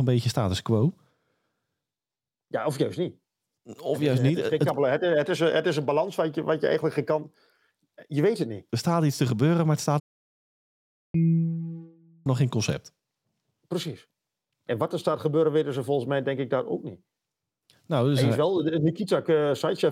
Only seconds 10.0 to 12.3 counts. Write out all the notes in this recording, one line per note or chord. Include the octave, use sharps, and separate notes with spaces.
E3